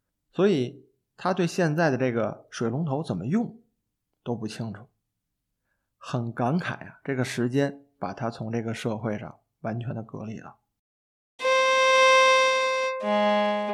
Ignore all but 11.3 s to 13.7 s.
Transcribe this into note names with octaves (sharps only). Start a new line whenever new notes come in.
C5
G#3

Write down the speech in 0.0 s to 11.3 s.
所以他对现在的这个水龙头怎么用都不清楚，很感慨啊！这个时间把他从这个社会上完全的隔离了。